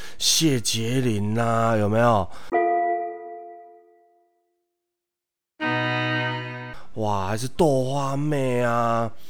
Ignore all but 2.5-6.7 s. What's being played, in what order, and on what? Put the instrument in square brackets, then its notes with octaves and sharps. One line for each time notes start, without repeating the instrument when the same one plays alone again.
[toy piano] F4 A4 F5
[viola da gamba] B2 B3 [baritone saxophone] D#4